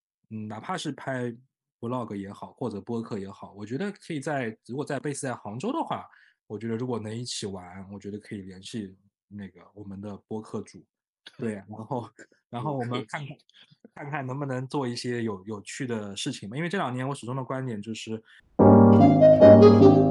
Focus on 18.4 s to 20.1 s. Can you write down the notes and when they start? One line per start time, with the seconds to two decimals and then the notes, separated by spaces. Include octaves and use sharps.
18.59 G#2 G3 A#3 C#4
18.99 G#1 F5
19.20 D#5
19.40 G#2 G3 A#3 C#4 D#5
19.60 G#4
19.80 G#1 G4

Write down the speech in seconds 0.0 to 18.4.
嗯，哪怕是拍 vlog 也好，或者播客也好，我觉得可以在如果在 base 在杭州的话，我觉得如果能一起玩，我觉得可以联系那个我们的播客组，对，然后然后我们看看看看能不能做一些有有趣的事情嘛。因为这两年我始终的观点就是，